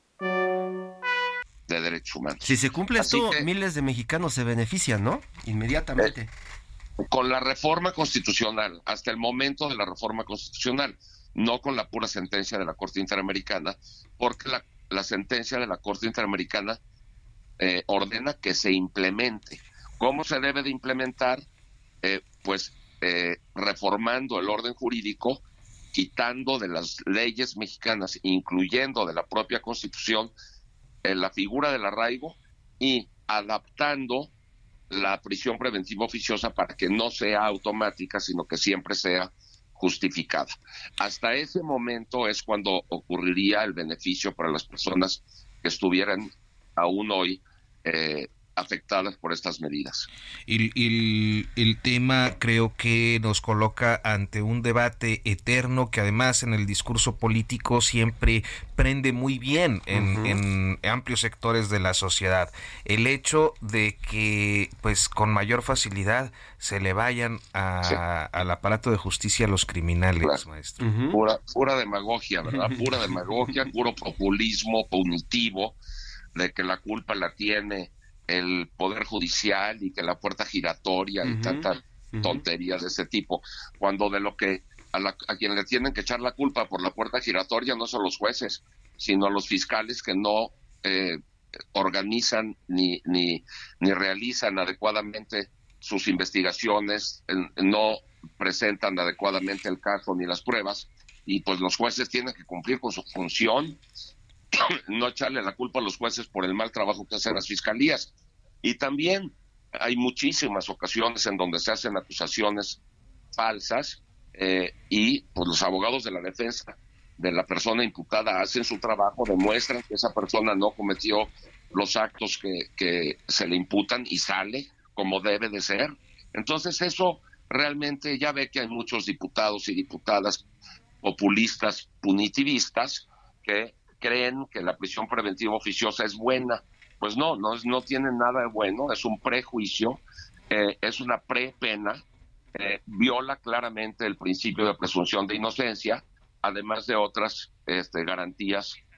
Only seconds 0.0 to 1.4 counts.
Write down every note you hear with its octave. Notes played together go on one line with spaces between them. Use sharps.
F#3 D5
B4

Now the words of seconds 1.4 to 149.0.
de Derechos Humanos. Si se cumple esto, miles de mexicanos se benefician, ¿no? Inmediatamente. Eh, con la reforma constitucional, hasta el momento de la reforma constitucional no con la pura sentencia de la Corte Interamericana, porque la, sentencia de la Corte Interamericana eh, ordena que se implemente. ¿Cómo se debe de implementar? Eh, pues eh, reformando el orden jurídico, quitando de las leyes mexicanas, incluyendo de la propia Constitución, la figura del arraigo y adaptando la prisión preventiva oficiosa para que no sea automática, sino que siempre sea justificada. Hasta ese momento es cuando ocurriría el beneficio para las personas que estuvieran aún hoy eh, afectadas por estas medidas. El, el, tema creo que nos coloca ante un debate eterno que además en el discurso político siempre prende muy bien en, amplios sectores de la sociedad. El hecho de que pues con mayor facilidad se le vayan al aparato de justicia a los criminales, maestro. pura, pura demagogia, ¿verdad? Pura demagogia, puro populismo punitivo de que la culpa la tiene el poder judicial y que la puerta giratoria y tantas tonterías de ese tipo, cuando de lo que a, la, a quien le tienen que echar la culpa por la puerta giratoria no son los jueces, sino los fiscales que no eh, organizan ni, ni, ni realizan adecuadamente sus investigaciones, no presentan adecuadamente el caso ni las pruebas, y pues los jueces tienen que cumplir con su función no echarle la culpa a los jueces por el mal trabajo que hacen las fiscalías. Y también hay muchísimas ocasiones en donde se hacen acusaciones falsas eh, y pues los abogados de la defensa de la persona imputada hacen su trabajo, demuestran que esa persona no cometió los actos que, que se le imputan y sale como debe de ser. Entonces eso realmente ya ve que hay muchos diputados y diputadas populistas punitivistas que creen que la prisión preventiva oficiosa es buena. Pues no, no, no tiene nada de bueno, es un prejuicio, eh, es una prepena, eh, viola claramente el principio de presunción de inocencia, además de otras este, garantías